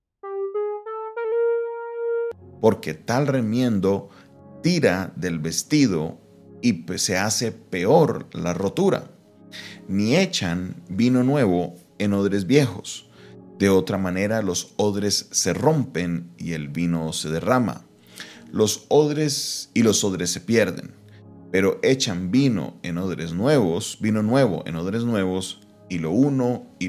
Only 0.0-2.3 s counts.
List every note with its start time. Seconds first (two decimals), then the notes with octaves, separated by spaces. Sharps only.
0.23 G4
0.54 G#4
0.86 A4
1.16 A#4
1.25 A4
1.32 A#4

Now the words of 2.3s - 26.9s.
porque tal remiendo tira del vestido y se hace peor la rotura. Ni echan vino nuevo en odres viejos. De otra manera los odres se rompen y el vino se derrama. Los odres y los odres se pierden, pero echan vino en odres nuevos, vino nuevo en odres nuevos y lo uno y